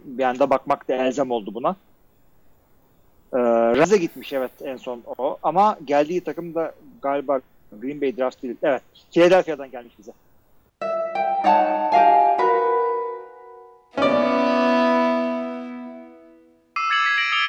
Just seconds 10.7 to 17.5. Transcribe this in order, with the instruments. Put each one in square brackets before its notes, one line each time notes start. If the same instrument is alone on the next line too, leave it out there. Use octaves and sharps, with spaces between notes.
[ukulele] E5
G5
D#4 C#5 F#5 A5
G4 D#5 F5 G#5
F#4 A#4 B4
[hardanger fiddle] B3 E4 [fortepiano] C#4 D5
[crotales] D6 E6 C7 D#7
E6 G#6 A6 C#7 D#7 F#7
G#6 B6
A#6 D7 D#7 F#7
D#6 C#7 D7 G7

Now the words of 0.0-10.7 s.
Bir anda bakmak da elzem oldu buna. E, Raz'a gitmiş evet en son o ama geldiği takım da galiba Green Bay draft değil. Evet. Philadelphia'dan gelmiş bize.